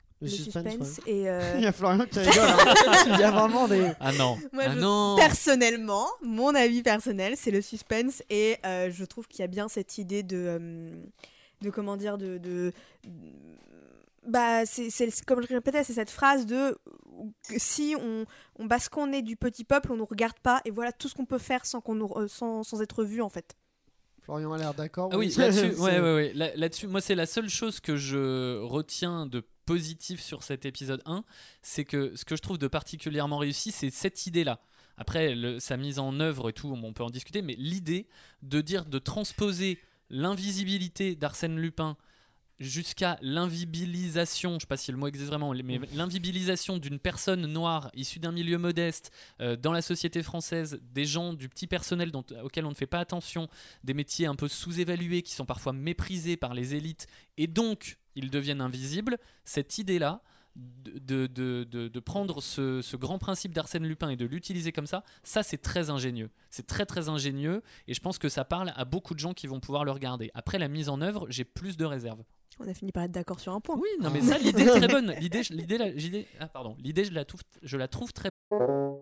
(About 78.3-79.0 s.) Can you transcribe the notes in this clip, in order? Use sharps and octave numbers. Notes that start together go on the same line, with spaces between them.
G#3
B2
C#3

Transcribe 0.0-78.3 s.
Le, suspense, ouais. et euh, Il y a Florian qui rigole. hein. Il y a vraiment des. Ah non, Moi, ah je- non. personnellement, mon avis personnel, c'est le suspense et euh, je trouve qu'il y a bien cette idée de, euh, de comment dire, de, de bah c'est comme je répétais, c'est cette phrase de si on, on parce qu'on est du petit peuple, on nous regarde pas et voilà tout ce qu'on peut faire sans qu'on nous, sans, sans être vu en fait. Florian a l'air d'accord. Ah oui, C'est- là-dessus, c'est- ouais, ouais, ouais. Là- là-dessus, moi, c'est la seule chose que je retiens de positif sur cet épisode 1, c'est que ce que je trouve de particulièrement réussi, c'est cette idée-là. Après, le- sa mise en œuvre et tout, on peut en discuter, mais l'idée de dire, de transposer l'invisibilité d'Arsène Lupin jusqu'à l'invibilisation, je sais pas si le mot existe vraiment, mais l'invibilisation d'une personne noire issue d'un milieu modeste euh, dans la société française, des gens du petit personnel dont, auquel on ne fait pas attention, des métiers un peu sous-évalués qui sont parfois méprisés par les élites et donc ils deviennent invisibles, cette idée-là de, de, de, de- de prendre ce, ce grand principe d'Arsène Lupin et de l'utiliser comme ça, ça c'est très ingénieux. C'est très très ingénieux et je pense que ça parle à beaucoup de gens qui vont pouvoir le regarder. Après la mise en œuvre, j'ai plus de réserves. On a fini par être d'accord sur un point. Oui, non mais ça l'idée est très bonne. L'idée, je- l'idée, la- l'idée- ah pardon, l'idée je la trouve, je la trouve très